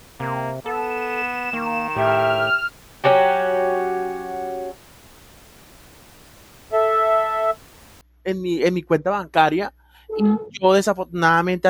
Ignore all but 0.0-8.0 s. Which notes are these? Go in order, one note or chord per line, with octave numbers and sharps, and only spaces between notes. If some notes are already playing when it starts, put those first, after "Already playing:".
C3 A#3
B3 A4 E7
D#3 A#3
A2 G4 E5 F6
F#3 C#4 F#4 G4
A4 E5